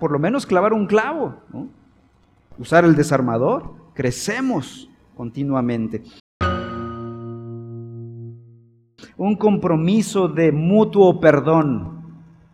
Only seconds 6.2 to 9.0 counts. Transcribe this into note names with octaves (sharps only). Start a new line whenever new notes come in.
F2 A#2 F#3 D#6 F#6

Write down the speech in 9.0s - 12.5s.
Un compromiso de mutuo perdón.